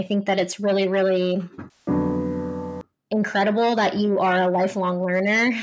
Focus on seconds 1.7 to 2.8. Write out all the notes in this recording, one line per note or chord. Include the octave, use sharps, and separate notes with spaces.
F2 D3 F#3 B3 D4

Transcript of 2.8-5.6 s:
incredible that you are a lifelong learner.